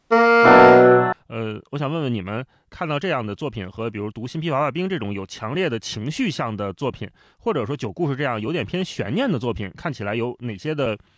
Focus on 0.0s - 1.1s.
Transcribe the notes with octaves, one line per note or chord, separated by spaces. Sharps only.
A#3
B2 F#3 D4 E4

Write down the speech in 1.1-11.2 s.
呃，我想问问你们，看到这样的作品和比如读《新皮娃娃兵》这种有强烈的情绪向的作品，或者说《九故事》这样有点偏悬念的作品，看起来有哪些的